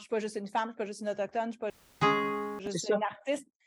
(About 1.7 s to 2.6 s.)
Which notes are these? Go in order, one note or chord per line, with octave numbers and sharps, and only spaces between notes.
G#3 C#4 G#4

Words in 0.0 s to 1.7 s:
Je suis pas juste une femme, je suis pas juste une autochtone, je suis pas